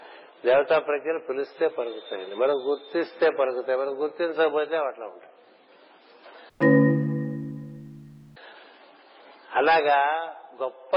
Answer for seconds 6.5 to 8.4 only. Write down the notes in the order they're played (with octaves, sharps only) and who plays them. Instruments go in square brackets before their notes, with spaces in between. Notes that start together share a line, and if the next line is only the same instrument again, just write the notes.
[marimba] D3 A3 C#4 E4 B4 A#6